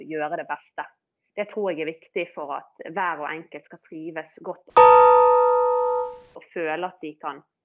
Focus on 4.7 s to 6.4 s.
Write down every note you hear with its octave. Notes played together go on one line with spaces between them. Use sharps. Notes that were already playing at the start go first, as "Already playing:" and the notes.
B4 A5 A#5 D#6